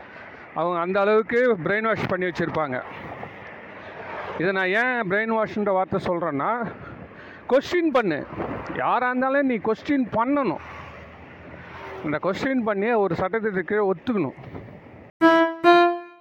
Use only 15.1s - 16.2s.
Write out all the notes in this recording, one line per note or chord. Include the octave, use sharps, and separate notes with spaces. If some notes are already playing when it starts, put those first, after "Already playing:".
E4
F4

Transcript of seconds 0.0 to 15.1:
அவங்க அந்த அளவுக்கு பிரெயின் வாஷ் பண்ணி வச்சுருப்பாங்க. இதை நான் ஏன் பிரெயின் வாஷ்ன்ற வார்த்தை சொல்கிறேன்னா கொஸ்டின் பண்ணு. யாராக இருந்தாலும் நீ கொஸ்டின் பண்ணணும். இந்த கொஸ்டின் பண்ணி ஒரு சட்டத்திட்டத்துக்கு ஒத்துக்கணும்.